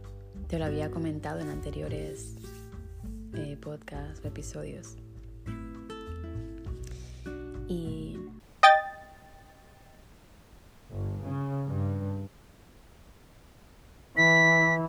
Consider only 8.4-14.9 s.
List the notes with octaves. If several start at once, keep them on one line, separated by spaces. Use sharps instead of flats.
D#5 G5 A6
G1
C#3
G2
E3 B6